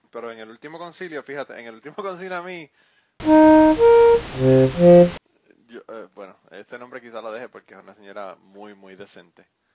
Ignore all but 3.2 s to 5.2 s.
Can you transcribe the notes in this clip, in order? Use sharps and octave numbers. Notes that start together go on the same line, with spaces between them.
D#4
A#4
C3
F3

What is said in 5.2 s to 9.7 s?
yo, eh, bueno, este nombre quizá lo deje porque es una señora muy, muy decente.